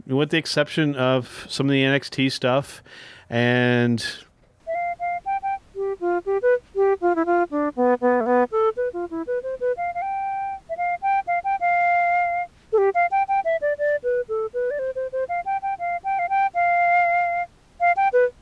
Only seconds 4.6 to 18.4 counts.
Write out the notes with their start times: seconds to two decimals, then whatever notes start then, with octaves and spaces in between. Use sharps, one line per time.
4.67 E5
4.75 F5
5.00 F5
5.26 G5
5.43 G5
5.76 G4
6.01 F4
6.26 G4
6.42 B4
6.76 G4
7.01 F4
7.16 E4
7.26 F4
7.51 D4
7.77 B3
8.01 B3
8.21 A3
8.26 B3
8.52 A4
8.77 B4
8.93 F4
9.11 E4
9.27 B4
9.43 C5
9.60 B4
9.77 F5
9.94 F5
10.02 G5
10.70 E5
10.77 F5
11.02 G5
11.27 F5
11.44 G5
11.61 F5
12.73 A4
12.78 G4
12.95 F5
13.11 G5
13.28 G5
13.45 E5
13.62 D5
13.79 D5
14.04 B4
14.29 A4
14.54 B4
14.71 D5
14.79 C5
14.96 C5
15.13 C5
15.29 F5
15.46 G5
15.62 G5
15.79 F5
16.04 G5
16.19 F5
16.29 G5
16.55 F5
17.80 F5
17.97 G5
18.13 B4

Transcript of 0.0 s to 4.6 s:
With the exception of some of the NXT stuff and